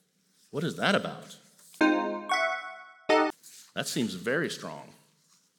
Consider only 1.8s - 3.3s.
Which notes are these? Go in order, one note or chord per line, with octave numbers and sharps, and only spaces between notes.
G#3 C4 D#4 F4 C5
E5 F#5 C#6
D#4 G4 A4 D#5 F#5 A5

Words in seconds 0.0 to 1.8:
What is that about?